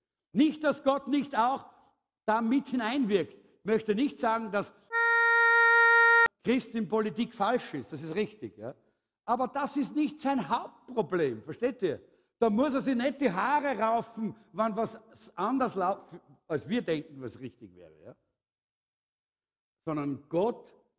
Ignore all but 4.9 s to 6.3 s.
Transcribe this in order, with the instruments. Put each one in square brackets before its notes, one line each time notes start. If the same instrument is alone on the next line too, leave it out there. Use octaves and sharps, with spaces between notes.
[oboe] A#4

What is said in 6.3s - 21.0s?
Christ in Politik falsch ist. Das ist richtig. Ja? Aber das ist nicht sein Hauptproblem. Versteht ihr? Da muss er sich nicht die Haare raufen, wann was anders läuft, als wir denken, was richtig wäre. Ja? Sondern Gott